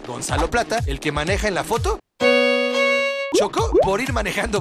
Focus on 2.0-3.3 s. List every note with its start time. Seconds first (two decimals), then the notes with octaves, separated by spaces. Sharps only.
2.20 B3 C#5
2.73 C#5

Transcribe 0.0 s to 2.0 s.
Gonzalo Plata, el que maneja en la foto,